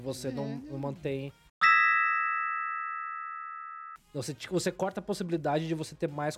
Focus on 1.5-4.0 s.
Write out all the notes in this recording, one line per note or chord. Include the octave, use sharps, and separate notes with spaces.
D#6 E6 G#6 A#6 B6 E7